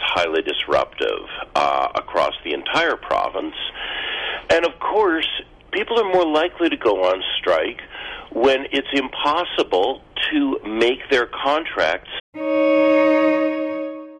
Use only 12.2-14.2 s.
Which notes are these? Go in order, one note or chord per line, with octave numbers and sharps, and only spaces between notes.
D#4 C#5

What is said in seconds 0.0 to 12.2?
highly disruptive uh, across the entire province. And of course, people are more likely to go on strike when it's impossible to make their contracts